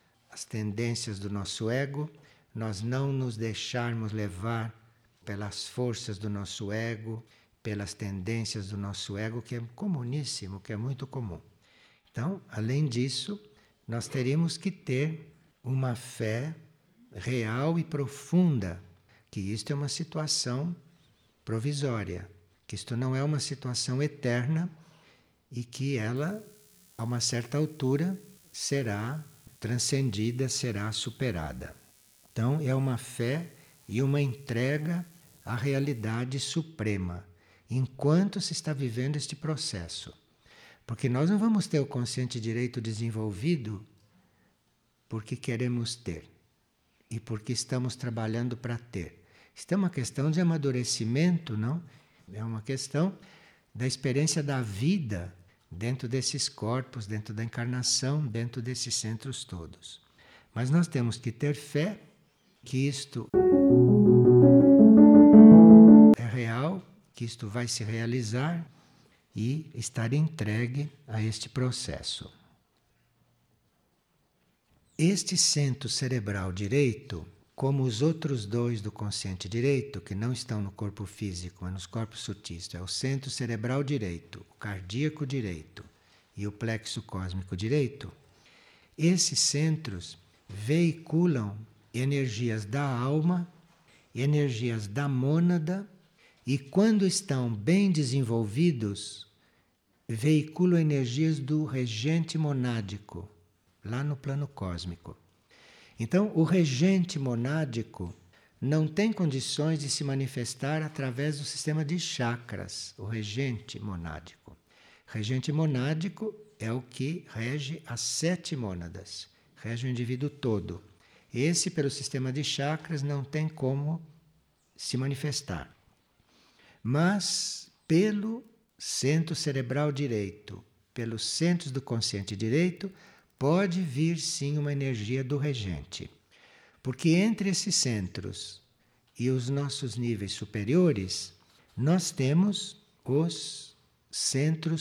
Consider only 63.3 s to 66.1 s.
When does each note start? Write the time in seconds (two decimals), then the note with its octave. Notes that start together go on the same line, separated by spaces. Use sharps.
63.34 F#4
63.52 C#4
63.69 B2
63.88 G#3
64.06 B2
64.25 B2
64.42 C#4
64.60 C#4
64.79 A3
64.97 D4
65.14 D4
65.33 A3
65.51 E3
65.70 A3
65.88 D4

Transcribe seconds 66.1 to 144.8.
é real, que isto vai se realizar e estar entregue a este processo. Este centro cerebral direito, como os outros dois do consciente direito, que não estão no corpo físico, mas nos corpos sutis, é o centro cerebral direito, o cardíaco direito e o plexo cósmico direito, esses centros veiculam energias da alma, energias da mônada, e quando estão bem desenvolvidos, veiculam energias do regente monádico, lá no plano cósmico. Então, o regente monádico não tem condições de se manifestar através do sistema de chakras, o regente monádico. Regente monádico é o que rege as sete mônadas, rege o indivíduo todo. Esse, pelo sistema de chakras, não tem como se manifestar. Mas, pelo centro cerebral direito, pelos centros do consciente direito, pode vir sim uma energia do regente. Porque entre esses centros e os nossos níveis superiores, nós temos os centros